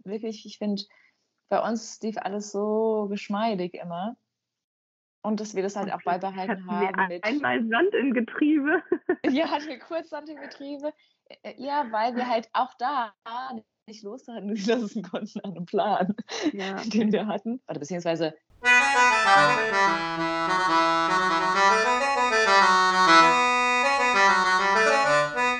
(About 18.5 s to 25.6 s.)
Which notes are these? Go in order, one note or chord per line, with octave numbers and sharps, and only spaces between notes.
B3 B4
C#4 C#5
B3 B4
A3 A4
G3 G4
D3 D4
B3
A3
G3
E3
E3
F#3
F#3
E3
F#3
F#3
E3
F#3
G3
A3
B3
C#4
B3
A3
G3
F#3
F#3
E3
B3
C#4
B3
G3
F#3
F#3
G3
A3
D4
C#4
D3 D4
B3